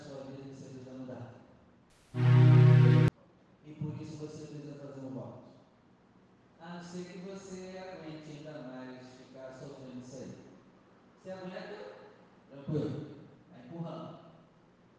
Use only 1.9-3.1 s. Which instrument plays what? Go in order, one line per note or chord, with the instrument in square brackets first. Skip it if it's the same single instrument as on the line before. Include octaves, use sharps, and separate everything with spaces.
[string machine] B2 D#3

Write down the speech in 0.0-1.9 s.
sua vida que você precisa mudar.